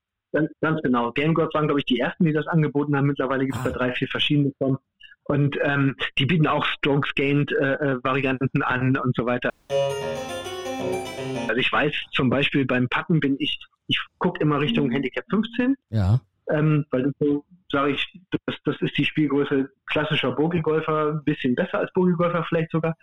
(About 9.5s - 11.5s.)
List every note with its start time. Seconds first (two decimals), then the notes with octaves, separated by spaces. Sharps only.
9.70 C#3
9.90 A#4
10.02 D#2
10.16 C4
10.29 F4
10.45 F#4
10.65 C4
10.80 B1
10.93 G5
11.05 E4
11.18 C3
11.35 A#2